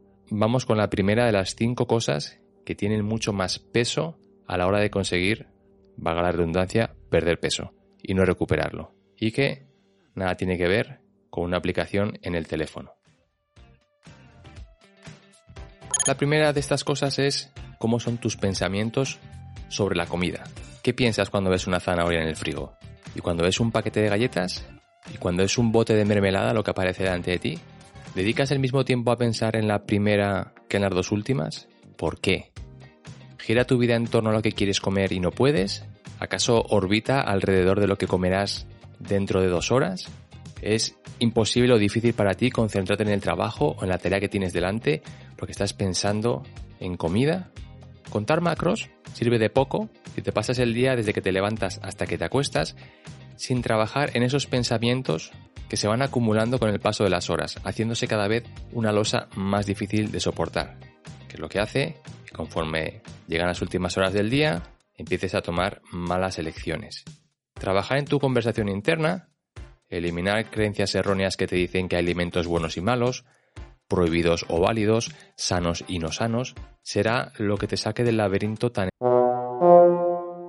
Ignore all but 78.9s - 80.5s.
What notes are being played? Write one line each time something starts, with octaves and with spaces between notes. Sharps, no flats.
B2
F3